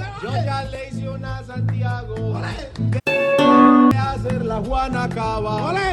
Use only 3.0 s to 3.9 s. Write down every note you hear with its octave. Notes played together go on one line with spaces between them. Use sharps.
C#5 A5
B3 D4 C#6